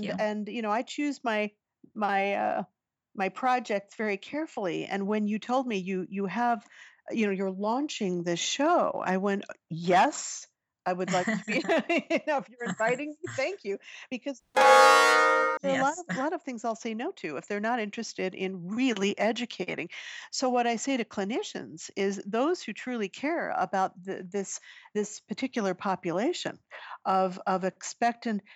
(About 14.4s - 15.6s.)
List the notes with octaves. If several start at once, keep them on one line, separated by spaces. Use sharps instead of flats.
B3 D#4 A#4 C5 G#5 C#6